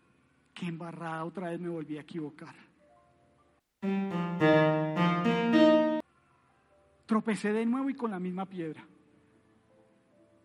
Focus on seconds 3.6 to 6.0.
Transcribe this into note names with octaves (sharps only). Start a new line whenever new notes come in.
G3
F3
D#3
F3
A#3
D#4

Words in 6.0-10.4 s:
Tropecé de nuevo y con la misma piedra.